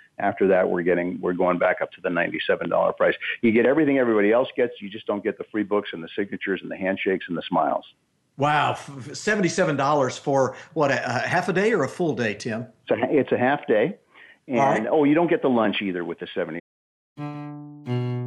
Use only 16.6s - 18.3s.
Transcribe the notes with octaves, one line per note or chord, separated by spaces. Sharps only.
D3
B2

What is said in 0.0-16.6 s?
After that, we're getting we're going back up to the $97 price. You get everything everybody else gets. You just don't get the free books and the signatures and the handshakes and the smiles. Wow, seventy-seven dollars for what a, a, half a day or a full day, Tim? It's a, it's a half day. And right. oh, you don't get the lunch either with the 70.